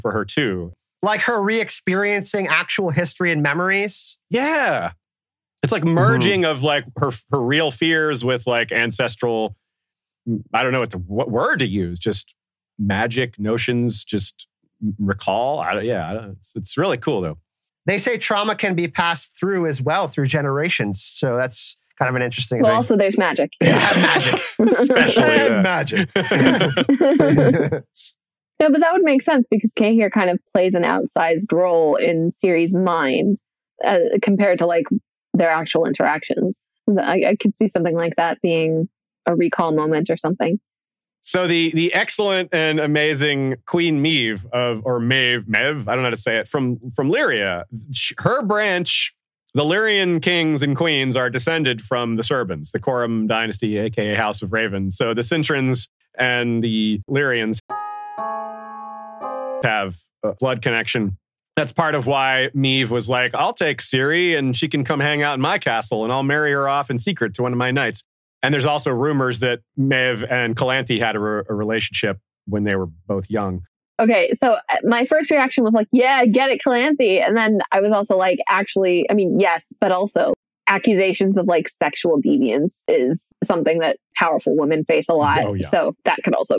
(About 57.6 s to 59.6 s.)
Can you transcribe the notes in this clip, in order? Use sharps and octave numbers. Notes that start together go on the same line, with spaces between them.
G#4 A#5
A3 G#4
C4 G#4 D5